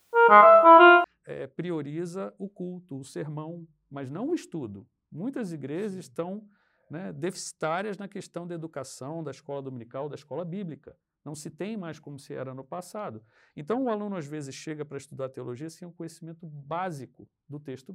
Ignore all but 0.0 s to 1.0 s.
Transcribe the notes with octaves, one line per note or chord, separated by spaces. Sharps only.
A#4
G#3
E5
E4
F4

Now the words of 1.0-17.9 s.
é, prioriza o culto, o sermão, mas não o estudo. Muitas igrejas estão né, deficitárias na questão da educação, da escola dominical, da escola bíblica. Não se tem mais como se era no passado. Então, o aluno às vezes chega para estudar teologia sem um conhecimento básico do texto